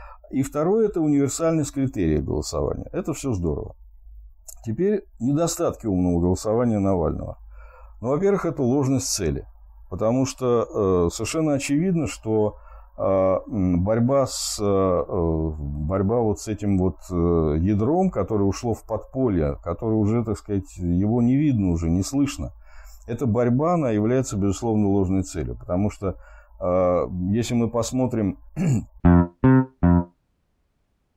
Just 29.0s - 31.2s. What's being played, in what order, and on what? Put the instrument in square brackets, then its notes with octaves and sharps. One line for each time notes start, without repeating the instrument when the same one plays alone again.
[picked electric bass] F2
C3
F2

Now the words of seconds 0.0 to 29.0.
И второе– это универсальность критерия голосования. Это все здорово. Теперь недостатки умного голосования Навального. Ну, во-первых, это ложность цели. Потому что э, совершенно очевидно, что э, борьба, с, э, борьба вот с этим вот э, ядром, которое ушло в подполье, которое уже, так сказать, его не видно уже, не слышно, эта борьба, она является, безусловно, ложной целью. Потому что э, если мы посмотрим